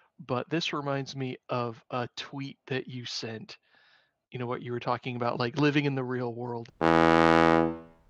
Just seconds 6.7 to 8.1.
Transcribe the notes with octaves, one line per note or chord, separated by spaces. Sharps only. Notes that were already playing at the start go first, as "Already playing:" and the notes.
E2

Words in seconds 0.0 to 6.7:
but this reminds me of a tweet that you sent. You know what you were talking about, like living in the real world